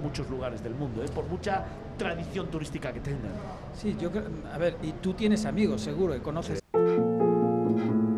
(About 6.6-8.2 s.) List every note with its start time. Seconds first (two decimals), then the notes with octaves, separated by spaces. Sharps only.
6.74 F3 A4
6.97 A#2
7.20 F3 G#4
7.42 A#2
7.65 A2
7.88 A2